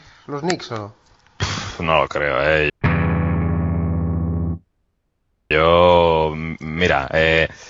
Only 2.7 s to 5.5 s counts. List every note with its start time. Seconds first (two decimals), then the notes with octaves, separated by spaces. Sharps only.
2.84 E2 G2 C#3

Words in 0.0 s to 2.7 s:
los Knicks o no? No lo creo, eh.